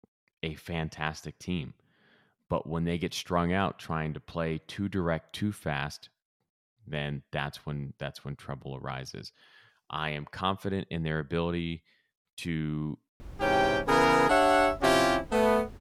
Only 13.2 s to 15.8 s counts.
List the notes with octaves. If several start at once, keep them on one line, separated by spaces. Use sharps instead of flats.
G#2 C3 E3 C#4 G4 G5
C#3 E3 B3 G#4 A#4
D4 G4 C#5 E5 F#5
C3 F3 C#4 E4 F4 G4
A3 B3